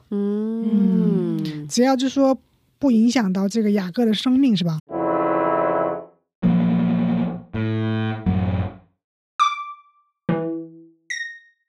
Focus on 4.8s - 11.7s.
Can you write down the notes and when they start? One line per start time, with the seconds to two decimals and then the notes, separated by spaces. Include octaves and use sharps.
4.90 F2 C#3 E3 F#3 E4
6.43 A#1 F3 F#3 A#3
7.54 A2
8.26 A1 F#2 F#3
9.40 D6
10.29 E3
11.10 A#6